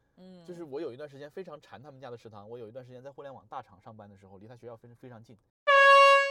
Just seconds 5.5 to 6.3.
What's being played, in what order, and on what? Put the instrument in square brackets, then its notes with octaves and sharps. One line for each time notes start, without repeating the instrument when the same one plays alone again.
[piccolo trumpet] C#5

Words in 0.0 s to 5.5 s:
嗯，就是我有一段时间非常馋他们家的食堂。我有一段时间在互联网大厂上班的时候，离他学校非常非常近。